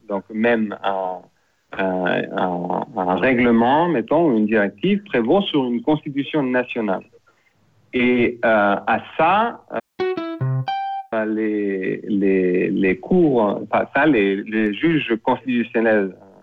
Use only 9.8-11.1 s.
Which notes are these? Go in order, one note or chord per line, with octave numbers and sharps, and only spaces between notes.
F#4
E4
C3
G5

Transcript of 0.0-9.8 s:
Donc même un, règlement, mettons, ou une directive prévaut sur une constitution nationale. Et euh, à ça,